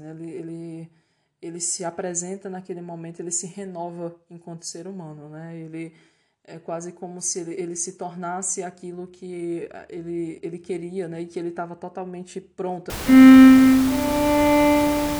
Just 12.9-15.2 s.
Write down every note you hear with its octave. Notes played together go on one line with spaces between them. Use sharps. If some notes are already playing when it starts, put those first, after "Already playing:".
C4
D4